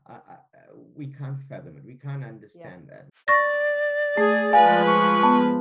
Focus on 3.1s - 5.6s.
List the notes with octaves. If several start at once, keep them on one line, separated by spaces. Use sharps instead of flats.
D5 C#6 A6 A#6
A3 G#4
F3 G#3 B4 F5 G#5
C#6
B3 A5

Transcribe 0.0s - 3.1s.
uh, uh, we can't fathom it. We can't understand that.